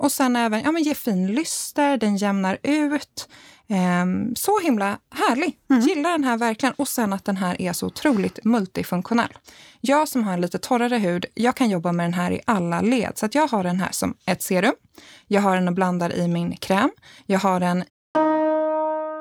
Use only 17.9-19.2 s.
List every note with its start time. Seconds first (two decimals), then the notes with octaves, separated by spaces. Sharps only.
18.15 D#4